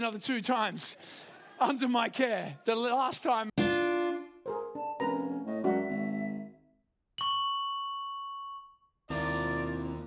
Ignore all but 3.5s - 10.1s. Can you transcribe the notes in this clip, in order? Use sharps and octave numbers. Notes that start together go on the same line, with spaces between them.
D4 F4
G#4 A#4 C5
D4 A5
F1 C#4 A#4 B4 A#5
A2 D#5
F#2 G#3 D4 F#4 E5
G#1
C#6 F#7
D#2 F3 C4 D4 E4 A#4 D5